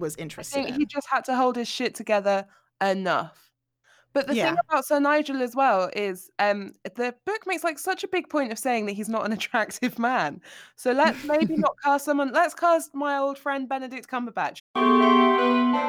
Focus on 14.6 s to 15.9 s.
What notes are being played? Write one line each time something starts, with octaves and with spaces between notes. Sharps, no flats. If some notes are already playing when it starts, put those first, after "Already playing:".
A3 B3 G4 G#4 C6 C#6
E5 C6 C#7
B4
C4 D4 A5